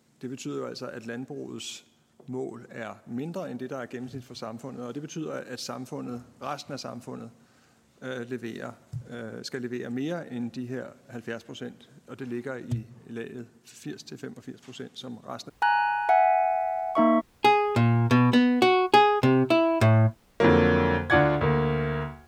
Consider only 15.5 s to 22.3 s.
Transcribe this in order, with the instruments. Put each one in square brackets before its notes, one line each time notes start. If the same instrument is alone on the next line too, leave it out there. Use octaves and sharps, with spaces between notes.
[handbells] G#5 A#5 F#6
E5 F#5 G#5
A#3 D#4 E5 C#6
[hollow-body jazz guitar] G#4
A#2
B2
B3
F#4
G#4
C3
E4
A2
[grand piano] F2 D3 F#3 A#3
D2 D4 F4 D5 F#5 G#6
D2 A#3